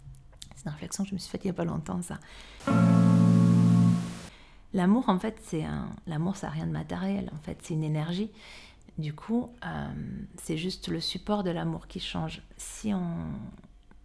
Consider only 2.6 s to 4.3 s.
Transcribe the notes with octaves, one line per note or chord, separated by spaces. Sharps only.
A#2 F3 A3 C#4